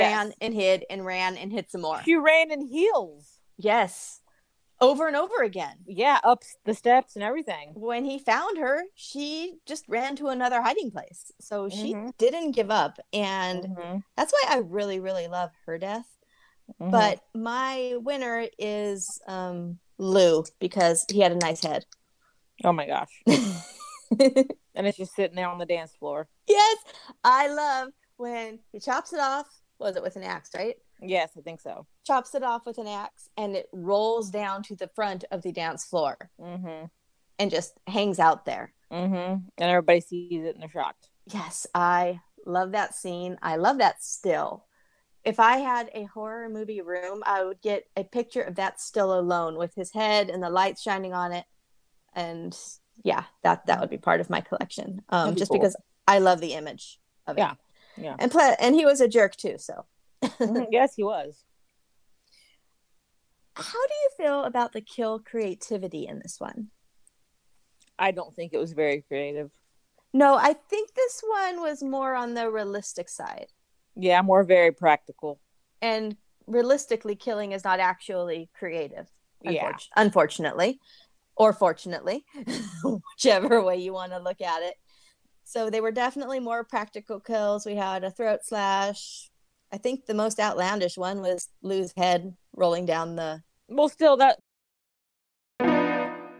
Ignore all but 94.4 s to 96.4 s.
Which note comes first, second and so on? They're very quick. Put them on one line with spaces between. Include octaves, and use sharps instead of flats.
B3 F3 D#4 D4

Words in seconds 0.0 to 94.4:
ran and hid and ran and hid some more. She ran in heels. Yes. Over and over again. Yeah, up the steps and everything. When he found her, she just ran to another hiding place. So she Mhm. didn't give up. And Mhm. that's why I really, really love her death. Mhm. But my winner is um, Lou because he had a nice head. oh my gosh, and it's just sitting there on the dance floor. yes, I love when he chops it off. Was it with an axe, right? Yes, I think so. Chops it off with an axe and it rolls down to the front of the dance floor Mm-hmm. and just hangs out there. Mm-hmm. And everybody sees it and they're shocked. Yes, I love that scene. I love that still. If I had a horror movie room, I would get a picture of that still alone with his head and the lights shining on it. And yeah, that that would be part of my collection. Um, be just cool. because I love the image of it. Yeah, yeah. And pla- and he was a jerk too. So. yes, he was. how do you feel about the kill creativity in this one? I don't think it was very creative. No, I think this one was more on the realistic side. Yeah, more very practical. and realistically killing is not actually creative Yeah. unfortunately or fortunately whichever way you want to look at it so they were definitely more practical kills we had a throat slash i think the most outlandish one was lou's head rolling down the Well, still, that